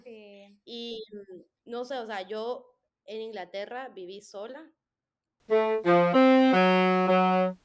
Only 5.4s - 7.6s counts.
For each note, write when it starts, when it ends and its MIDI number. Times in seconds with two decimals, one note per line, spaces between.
5.50 5.75 57
5.86 6.09 53
6.14 6.52 60
6.53 7.05 54
7.08 7.45 54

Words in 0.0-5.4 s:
Y mm, no sé, o sea, yo en Inglaterra viví sola